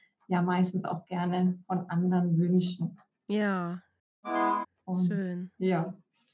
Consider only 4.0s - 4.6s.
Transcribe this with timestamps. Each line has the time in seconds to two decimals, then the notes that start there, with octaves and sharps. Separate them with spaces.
4.25 G#3 B3 E4 D6
4.35 C6